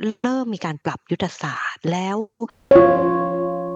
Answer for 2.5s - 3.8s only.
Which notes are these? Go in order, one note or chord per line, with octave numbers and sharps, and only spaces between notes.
F4 C#5